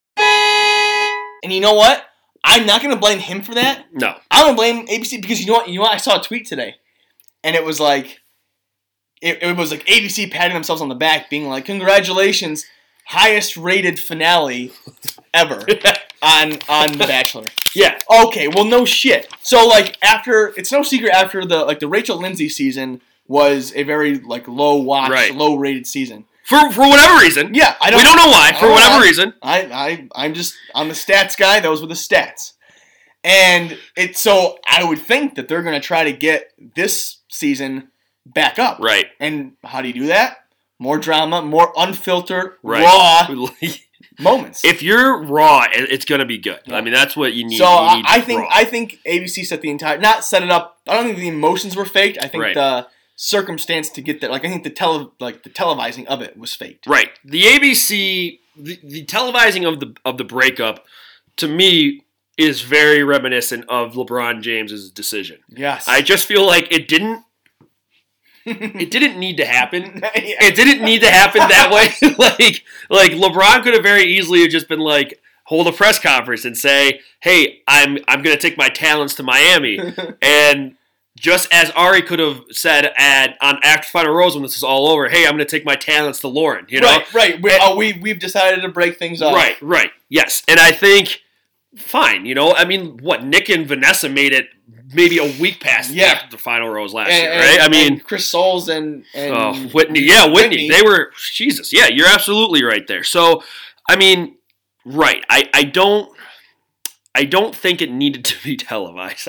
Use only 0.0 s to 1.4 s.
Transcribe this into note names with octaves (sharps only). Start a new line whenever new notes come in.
G#4 B5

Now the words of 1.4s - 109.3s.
And you know what? I'm not gonna blame him for that. no. I'm gonna blame ABC because you know what? You know what? I saw a tweet today, and it was like, it, it was like ABC patting themselves on the back, being like, "Congratulations, highest rated finale ever on on The Bachelor." Yeah. Okay, well, no shit. So like after it's no secret after the like the Rachel Lindsay season was a very like low watch, Right. low rated season. For for whatever reason. Yeah, I don't. we don't know why. For oh, whatever why. reason. I, I I'm just I'm the stats guy. Those were the stats, and it so I would think that they're gonna try to get this season back up. Right. And how do you do that? More drama, more unfiltered, Right. raw moments. if you're raw, it's gonna be good. I mean, that's what you need. so You I, need I think raw. I think ABC set the entire not set it up. I don't think the emotions were faked. I think Right. the circumstance to get there, like I think the tele like the televising of it was faked. Right. The ABC, the, the televising of the of the breakup, to me, is very reminiscent of LeBron James's decision. Yes. I just feel like it didn't. It didn't need to happen. It didn't need to happen that way. like, like LeBron could have very easily have just been like, hold a press conference and say, "Hey, I'm I'm going to take my talents to Miami," and just as Arie could have said at on Act Final Rose when this is all over, "Hey, I'm going to take my talents to Lauren," you know, right, right. We, oh, we we've decided to break things up. Right, right. Yes. And I think fine, you know, I mean, what Nick and Vanessa made it maybe a week past Yeah. after the final rose last And, year, and- right? I mean, and Chris Soules and, and oh, Whitney, yeah, Whitney, Whitney. They were Jesus. Yeah, you're absolutely right there. So, I mean, right. I I don't I don't think it needed to be televised.